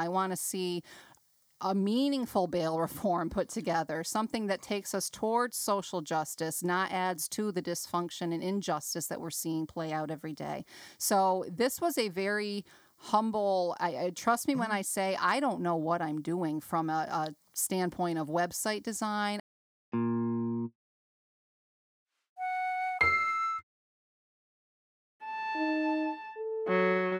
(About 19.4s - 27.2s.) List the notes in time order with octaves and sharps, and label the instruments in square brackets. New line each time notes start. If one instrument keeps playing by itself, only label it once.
[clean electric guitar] A#2
[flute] F#5
[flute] E6 [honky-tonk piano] C7
[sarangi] A5
[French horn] D#4
A4
[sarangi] F#3